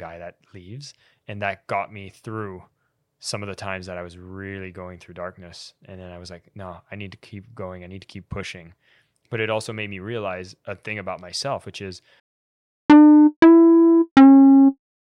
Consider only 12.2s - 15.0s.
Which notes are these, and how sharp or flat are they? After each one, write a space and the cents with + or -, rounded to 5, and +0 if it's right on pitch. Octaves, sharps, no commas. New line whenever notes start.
D4 +40
E4 +15
C#4 -30